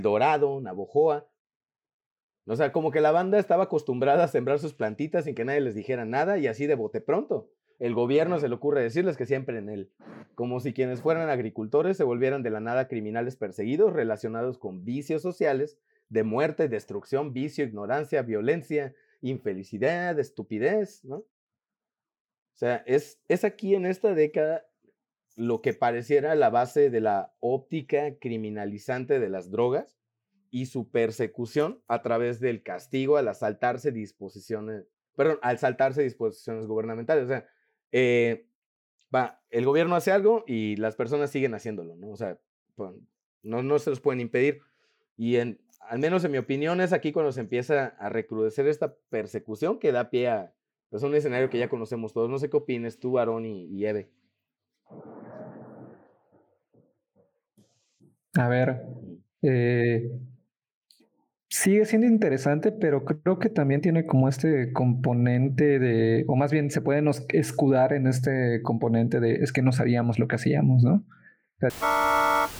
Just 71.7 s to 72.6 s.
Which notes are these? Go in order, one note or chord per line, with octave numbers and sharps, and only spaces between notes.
D4 A#4 E5 C#6